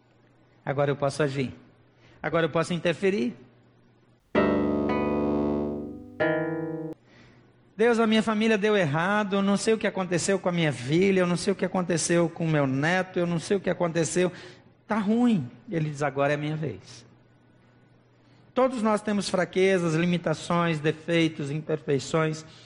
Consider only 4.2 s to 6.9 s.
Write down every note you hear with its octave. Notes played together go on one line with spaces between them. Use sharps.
D2 G2 D#4 E5
B3
D#3 E3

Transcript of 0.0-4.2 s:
agora eu posso agir, agora eu posso interferir.